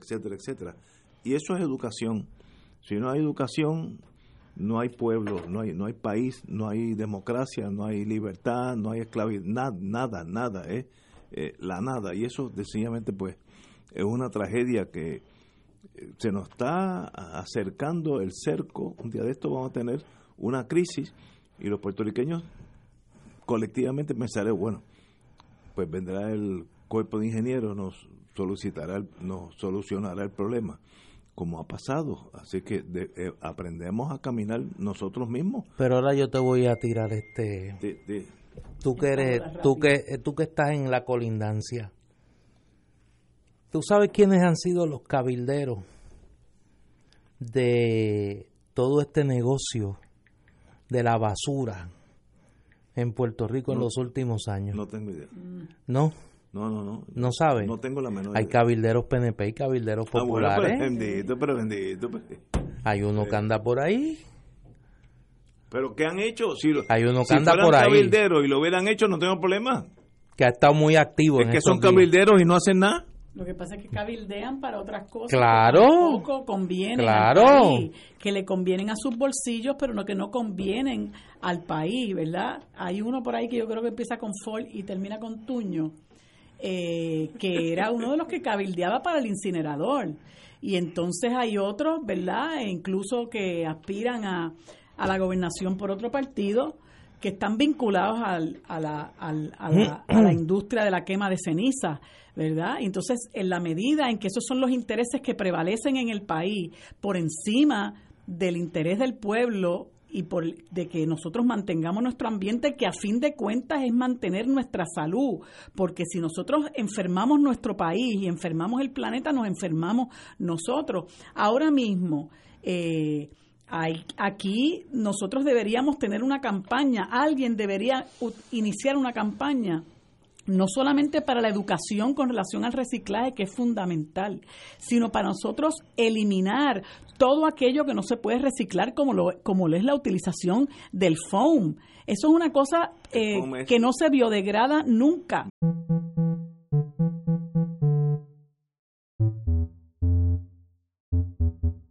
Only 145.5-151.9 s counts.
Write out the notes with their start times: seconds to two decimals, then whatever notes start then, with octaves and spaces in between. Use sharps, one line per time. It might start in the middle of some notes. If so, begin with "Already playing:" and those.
145.62 E3
145.89 E3
146.17 E3
146.72 D3
146.99 E3
147.27 E3
147.55 E3
147.81 D3
149.20 A2
149.47 E2
150.02 F2
151.12 F2
151.40 E2
151.63 E2